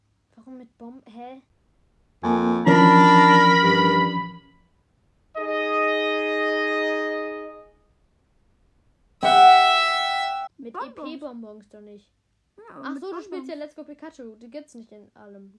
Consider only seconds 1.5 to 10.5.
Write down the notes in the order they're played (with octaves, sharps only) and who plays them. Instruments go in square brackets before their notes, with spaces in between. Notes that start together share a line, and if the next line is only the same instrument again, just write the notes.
[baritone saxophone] F2 [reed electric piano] A#3 G#5
[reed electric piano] E3 F3 C#4 [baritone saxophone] D4 [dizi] A#4 [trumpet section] B5
[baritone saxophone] G2
[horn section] D#4 G#4 D#5
[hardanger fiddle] E5 [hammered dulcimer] F#5 G5